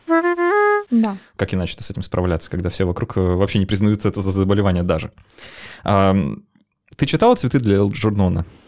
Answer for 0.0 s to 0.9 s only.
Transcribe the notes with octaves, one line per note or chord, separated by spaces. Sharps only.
E4
F4
F4
G#4